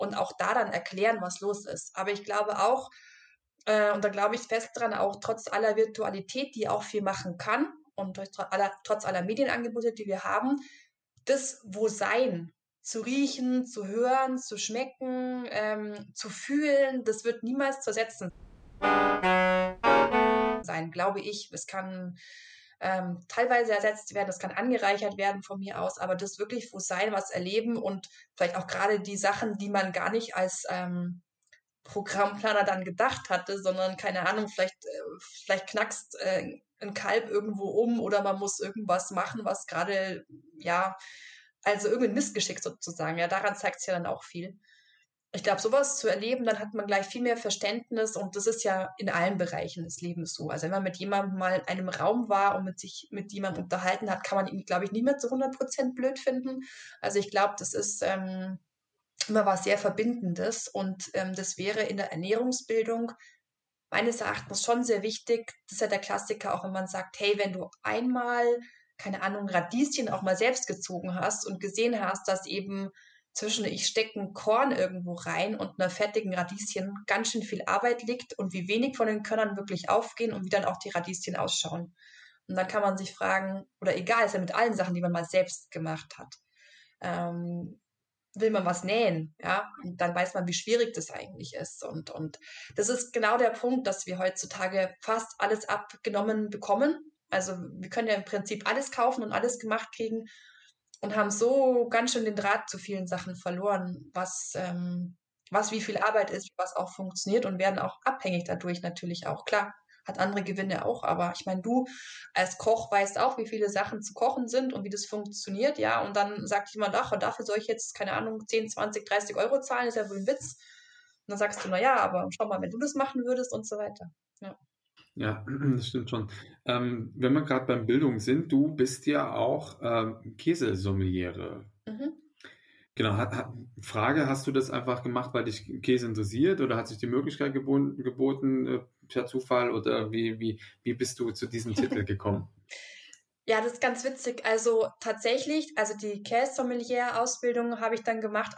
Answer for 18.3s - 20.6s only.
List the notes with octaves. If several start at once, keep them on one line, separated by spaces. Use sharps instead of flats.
C#3 G3 G#3 B3 D4
F#3
D#2 A#2 C#3 G3 A#3 C#4
A3 B3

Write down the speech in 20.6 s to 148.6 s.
sein, glaube ich. Es kann ähm, teilweise ersetzt werden, das kann angereichert werden von mir aus, aber das wirklich wo sein, was erleben und vielleicht auch gerade die Sachen, die man gar nicht als ähm, Programmplaner dann gedacht hatte, sondern keine Ahnung, vielleicht äh, vielleicht knackst äh, ein Kalb irgendwo um oder man muss irgendwas machen, was gerade ja also irgendein Missgeschick sozusagen. Ja, daran zeigt sich ja dann auch viel ich glaube, sowas zu erleben, dann hat man gleich viel mehr Verständnis und das ist ja in allen Bereichen des Lebens so. Also wenn man mit jemandem mal in einem Raum war und mit sich mit jemandem unterhalten hat, kann man ihn, glaube ich, nie mehr zu 100 Prozent blöd finden. Also ich glaube, das ist ähm, immer was sehr Verbindendes und ähm, das wäre in der Ernährungsbildung meines Erachtens schon sehr wichtig. Das ist ja der Klassiker, auch wenn man sagt, hey, wenn du einmal, keine Ahnung, Radieschen auch mal selbst gezogen hast und gesehen hast, dass eben zwischen ich stecke ein Korn irgendwo rein und einer fertigen Radieschen ganz schön viel Arbeit liegt und wie wenig von den Körnern wirklich aufgehen und wie dann auch die Radieschen ausschauen. Und dann kann man sich fragen, oder egal, ist ja mit allen Sachen, die man mal selbst gemacht hat. Ähm, will man was nähen, ja, und dann weiß man, wie schwierig das eigentlich ist. Und, und das ist genau der Punkt, dass wir heutzutage fast alles abgenommen bekommen. Also wir können ja im Prinzip alles kaufen und alles gemacht kriegen und haben so ganz schön den Draht zu vielen Sachen verloren, was, ähm, was wie viel Arbeit ist, was auch funktioniert und werden auch abhängig dadurch natürlich auch. Klar, hat andere Gewinne auch, aber ich meine, du als Koch weißt auch, wie viele Sachen zu kochen sind und wie das funktioniert, ja, und dann sagt jemand, ach, und dafür soll ich jetzt, keine Ahnung, 10, 20, 30 Euro zahlen, ist ja wohl ein Witz. Und dann sagst du, na ja, aber schau mal, wenn du das machen würdest und so weiter. Ja. Ja, das stimmt schon. Ähm, wenn wir gerade beim Bildung sind, du bist ja auch ähm, Käsesommeliere. Mhm. Genau, hat, hat, Frage, hast du das einfach gemacht, weil dich Käse interessiert oder hat sich die Möglichkeit geboten, geboten äh, per Zufall oder wie, wie, wie bist du zu diesem Titel gekommen? Ja, das ist ganz witzig. Also tatsächlich, also die Käse-Sommelier-Ausbildung habe ich dann gemacht,